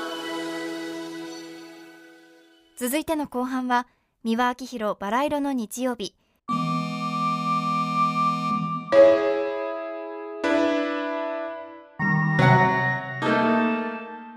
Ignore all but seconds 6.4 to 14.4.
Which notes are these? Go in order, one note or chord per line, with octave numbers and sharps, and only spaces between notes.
E3 G#3 B3 D6
E4 G#4 C#5
D4 E4 B4
D#3 G3 A#6
C3 F#3 F#5
A3 A#3 D#4 A5 G6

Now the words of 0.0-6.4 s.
続いての後半は、三輪明宏バラ色の日曜日、